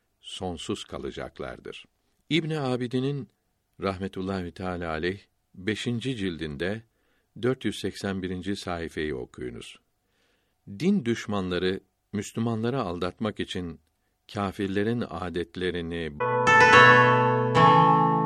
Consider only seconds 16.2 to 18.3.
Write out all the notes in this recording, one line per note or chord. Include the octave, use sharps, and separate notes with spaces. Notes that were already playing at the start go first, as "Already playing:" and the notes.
Already playing: B2 A3 B4
A4
B4
B2 A3 A4 C#5
C#3 E3 A3